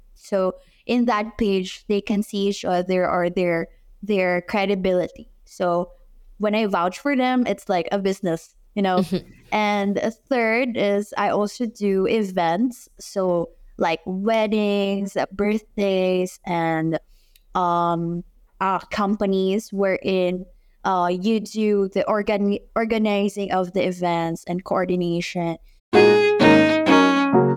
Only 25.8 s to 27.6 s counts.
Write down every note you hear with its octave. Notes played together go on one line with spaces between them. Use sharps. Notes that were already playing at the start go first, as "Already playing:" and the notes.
A#2 G#3 D#4 F#4 G#4
G#2 D#3 A#3 C#4 D#4
F#3 C#4 D#4 A#4
C#3 F#3 A#3 F#4